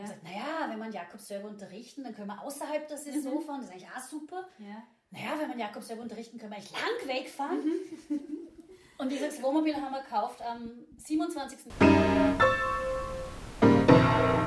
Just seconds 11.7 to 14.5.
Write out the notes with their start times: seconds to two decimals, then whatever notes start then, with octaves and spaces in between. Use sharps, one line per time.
11.81 F#2 G3 D#4 D#7 E7
12.40 C5 C#6 E6 A6
13.62 G#2 C#3 G3 A#3
13.88 F1 A#1 C3 D#3 B4 A5